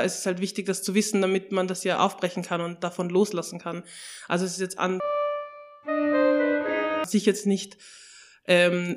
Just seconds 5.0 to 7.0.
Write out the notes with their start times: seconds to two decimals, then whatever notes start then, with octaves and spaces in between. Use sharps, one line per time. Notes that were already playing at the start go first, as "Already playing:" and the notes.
Already playing: D5
5.88 D4 D#5
6.13 C5
6.39 B4
6.64 D#4 G#4